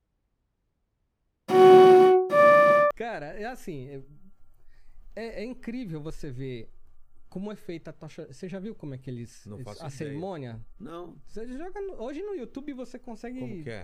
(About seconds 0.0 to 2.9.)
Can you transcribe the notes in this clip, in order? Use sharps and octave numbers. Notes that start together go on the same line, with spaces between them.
F#4
D5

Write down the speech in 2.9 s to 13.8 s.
Cara, é assim. é- É, é incrível você ver como é feita a tocha. Você já viu como é que eles. Não faço a ideia. cerimônia? Não. Você joga no- hoje no YouTube você consegue Como que é?